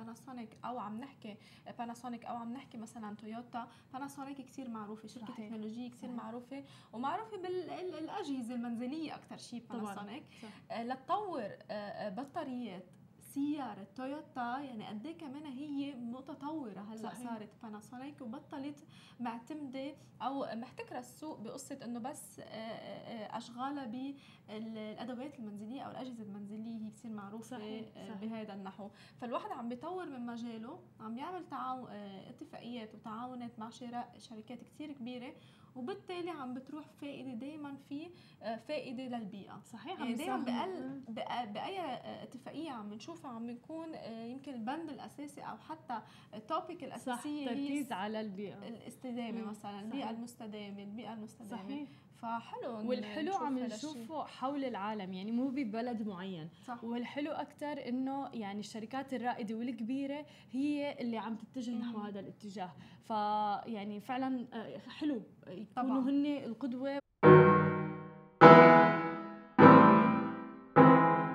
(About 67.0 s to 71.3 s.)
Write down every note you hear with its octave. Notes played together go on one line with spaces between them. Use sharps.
G2 D#3 F#3
E3 G#3 B3 E4
A2 E3 G3 C4
E3 G#3 C4